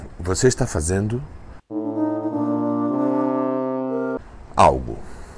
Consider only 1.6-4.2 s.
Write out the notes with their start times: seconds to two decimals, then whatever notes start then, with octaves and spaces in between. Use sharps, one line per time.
1.71 A2 D#4
1.82 D4
1.93 D#4
2.21 D#4
2.30 A#2 D4
2.90 C3
3.90 A#4